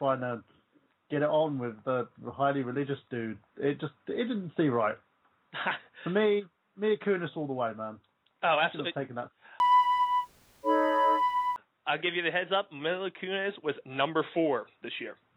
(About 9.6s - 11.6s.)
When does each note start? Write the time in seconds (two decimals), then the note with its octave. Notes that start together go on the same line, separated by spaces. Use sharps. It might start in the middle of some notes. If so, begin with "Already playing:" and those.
Already playing: B5
10.64 D#4 A4 C#5 B5